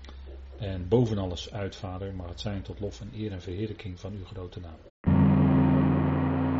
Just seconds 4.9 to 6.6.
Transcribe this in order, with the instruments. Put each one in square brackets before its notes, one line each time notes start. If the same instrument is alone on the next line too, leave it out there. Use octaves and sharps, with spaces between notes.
[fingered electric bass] F2 D3 G3 C4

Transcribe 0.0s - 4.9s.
En boven alles uit, Vader, mag het zijn tot lof en eer en verheerlijking van uw grote naam.